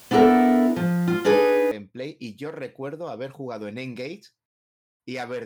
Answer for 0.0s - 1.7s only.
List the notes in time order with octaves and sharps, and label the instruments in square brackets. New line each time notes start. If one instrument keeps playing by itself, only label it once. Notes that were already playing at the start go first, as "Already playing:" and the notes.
[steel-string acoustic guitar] B3 D4 E4 G4 A4 A#4
F3
F4
D4 D#4 G#4 B4